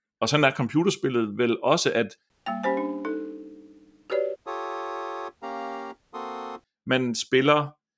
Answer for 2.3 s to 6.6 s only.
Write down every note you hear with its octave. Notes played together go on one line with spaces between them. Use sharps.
G3 A#3 G5
C#4 G4 C5 G#5
D4
D#4 A4
F#4 G4 B4 C#5 D5
F4 G4 A4 C#5 D#6
A#3 C#4 G4 F5 A#5
A#3 C4 F#4 A4 C6 D#6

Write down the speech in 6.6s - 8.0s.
man spiller